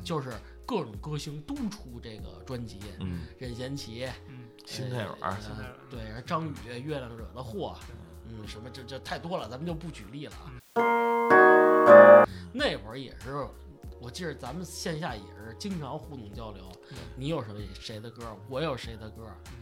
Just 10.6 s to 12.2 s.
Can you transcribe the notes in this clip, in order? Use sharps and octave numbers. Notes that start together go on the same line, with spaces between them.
A#3 C6
D#3 F#4 G#5
A#2 G#3 C5 D5